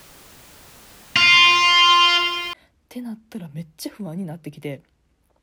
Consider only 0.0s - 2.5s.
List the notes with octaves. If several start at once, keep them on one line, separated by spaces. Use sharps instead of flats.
F4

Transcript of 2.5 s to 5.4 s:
てなったらめっちゃ不安になってきて。